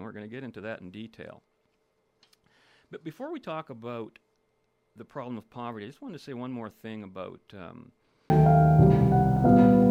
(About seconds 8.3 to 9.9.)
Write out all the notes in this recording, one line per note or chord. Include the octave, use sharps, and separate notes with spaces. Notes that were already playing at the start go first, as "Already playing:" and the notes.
Already playing: D#2 D#3 F#3 A3 G5
F5
C2 B2 G3
F#5
F#5
A#2 G3 B3 F5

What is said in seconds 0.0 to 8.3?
We're going to get into that in detail. But before we talk about the problem of poverty, I just wanted to say one more thing about um,